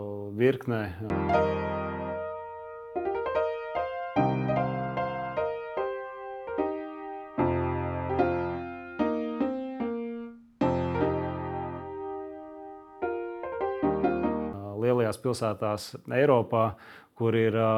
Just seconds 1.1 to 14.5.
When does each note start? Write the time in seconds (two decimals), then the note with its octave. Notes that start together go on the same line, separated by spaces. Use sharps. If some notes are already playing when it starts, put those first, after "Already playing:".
Already playing: F2 D#3 G3 F4
1.29 F5
1.33 A#4 D#5
2.96 F4
3.05 G4
3.15 A#4
3.26 C5
3.35 A#4 D#5
3.75 C5 F5
4.16 C2 C3 D#3 G3 D#5 G5
4.48 D#5
4.56 C5 F5
4.97 C5 F5
5.37 A#4 D#5
5.77 G4 C5
6.47 A#4
6.58 D#4 G4
7.38 F2 C3 F3
8.09 G4
8.19 C4 F4
8.99 A#3 D#4
9.40 C4
9.80 A#3
10.61 F2 C3 F3 C4
10.95 A#4
11.00 D#4 G4
13.02 F4 A#4
13.43 C5
13.52 A#4
13.61 G4 C5
13.82 D#2 D#3 G3 D#4 G4
14.03 C4 F4
14.23 A#3 D#4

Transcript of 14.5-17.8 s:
lielajās pilsētās Eiropā, kur ir